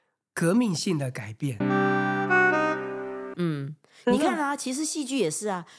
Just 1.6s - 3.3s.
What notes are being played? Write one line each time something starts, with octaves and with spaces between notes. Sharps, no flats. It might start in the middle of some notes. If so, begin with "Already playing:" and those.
Already playing: C3 G3 D4
G4
F#4
D#4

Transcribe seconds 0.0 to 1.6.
革命性的改变。